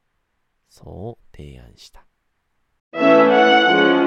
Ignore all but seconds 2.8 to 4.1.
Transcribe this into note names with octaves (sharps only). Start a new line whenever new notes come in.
E3 A3 C#4 E5
F#5
F3 G#3 C#4